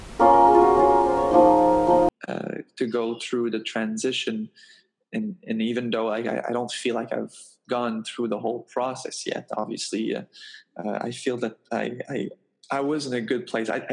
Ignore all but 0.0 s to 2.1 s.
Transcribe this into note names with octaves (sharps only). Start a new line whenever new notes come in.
A#3 C#4 F4 A#4
A#4
G#4
F4
F#4
A#3 C#4 F4
A#4
C5
C#5
F3 A#3 D#4 C5
F3 A#3 D#4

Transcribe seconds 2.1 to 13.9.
uh, to go through the transition, and and even though I I don't feel like I've gone through the whole process yet. Obviously, uh, uh, I feel that I, I, I was in a good place. I,